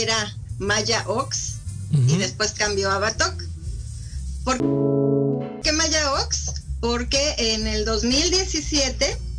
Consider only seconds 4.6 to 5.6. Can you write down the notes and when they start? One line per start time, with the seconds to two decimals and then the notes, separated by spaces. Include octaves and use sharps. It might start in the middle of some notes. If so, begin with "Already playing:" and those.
Already playing: C#3 A3 C#4 E4
4.79 A3
5.04 A3
5.29 B3